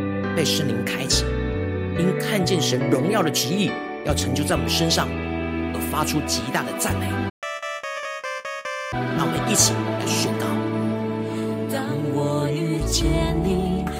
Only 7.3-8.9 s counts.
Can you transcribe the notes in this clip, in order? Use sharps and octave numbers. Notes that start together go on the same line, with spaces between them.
D5 E5
D5 E5
C#5 D#5
D5
C#5 D#5
C5 D5
C#5 D#5
C5 D5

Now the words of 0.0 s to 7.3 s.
被圣灵开启，因看见神荣耀的旨意要成就在我们身上，而发出极大的赞美。